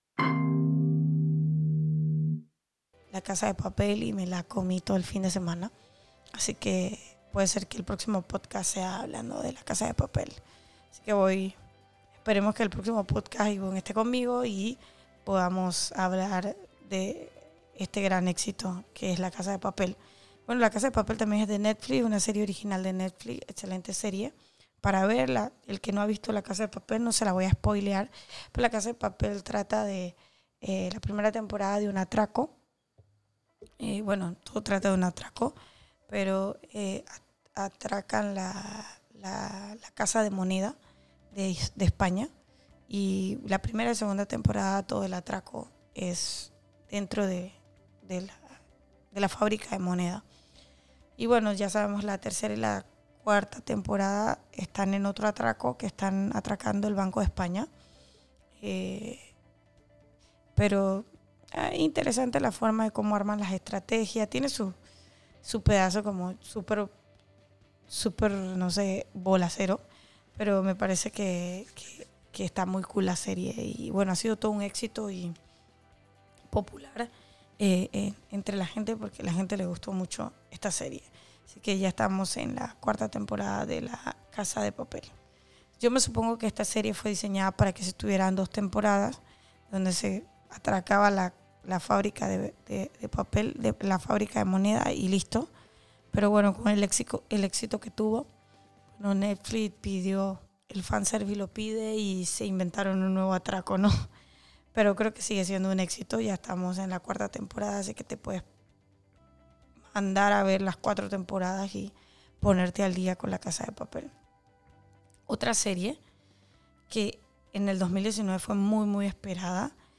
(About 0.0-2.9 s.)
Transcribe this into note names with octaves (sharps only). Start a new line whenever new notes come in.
D#2 C3 C6